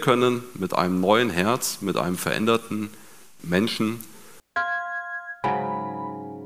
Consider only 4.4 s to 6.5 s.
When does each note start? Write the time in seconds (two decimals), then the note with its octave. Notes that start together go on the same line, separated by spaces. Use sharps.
4.56 F5 C6 F6 G#6
5.44 G#2 C#3 F#3 G#5 B5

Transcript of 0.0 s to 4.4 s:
können mit einem neuen Herz, mit einem veränderten Menschen